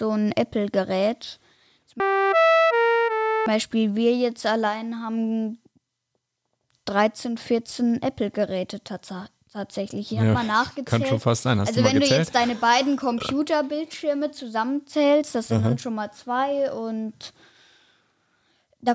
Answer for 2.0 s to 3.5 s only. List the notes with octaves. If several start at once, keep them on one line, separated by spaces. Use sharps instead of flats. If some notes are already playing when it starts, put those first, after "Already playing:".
Already playing: G4
E5
A#4
A4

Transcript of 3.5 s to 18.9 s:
Beispiel wir jetzt allein haben 13, 14 Apple-Geräte tats tatsächlich. Ich habe Ja, mal nachgezählt. kann schon fast sein. Hast also du mal wenn du gezählt? jetzt deine beiden Computerbildschirme zusammenzählst, das sind Aha. dann schon mal zwei und da